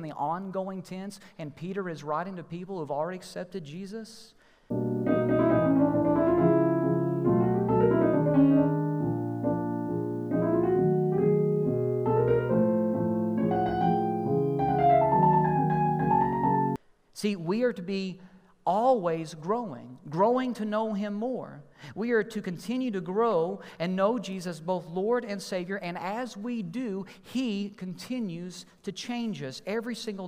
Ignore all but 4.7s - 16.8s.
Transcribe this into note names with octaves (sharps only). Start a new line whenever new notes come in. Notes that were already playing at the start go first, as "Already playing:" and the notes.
Already playing: B2 G3 A#3 D4
B2 G3 A#3 D#4
D#4
E4
A2 E3 A3 D#4
C#4
C#4
D4
A2 E3 A3 D4
D4
E4
F4
C#3 F3 G#3 E4
C#3 F3 G#3
B2 F#3 A3 F4
F#4
G4
B2 F#3 A3 A4
A#4
E4
D#4
D#3 G#3 D4
D4
C#4
D#4
D#3 G#3 D4
A#2 F3 A#3
A#2 F3 A#3 D4
A#2 F3 G#3
A#2 F3 G#3 D#4
E4
F4
F#4
D#3 F#3 A3
G4
D#3 F#3 A3 G#4
B2 G#3
B2 G#3 A4
A#4
A#4
B4
A2 F3 A3 C5
A2 F3 A3
A2 F3 G#3 C#5
F#5
F#5
A2 F3 G#3 G5
C#3 E3 G#3
G5
C#3 E3 G#3 F#5
F5
E5
A5
D#3 F#3 A#3 A5
A5
A5
G#5
D#3 F#3 A#3 G5
G#5
G5
C#3 F#3 A#3 G#5
A5
A#5
A#5
C#3 F#3 A#3 A5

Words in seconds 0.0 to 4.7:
the ongoing tense, and Peter is writing to people who've already accepted Jesus?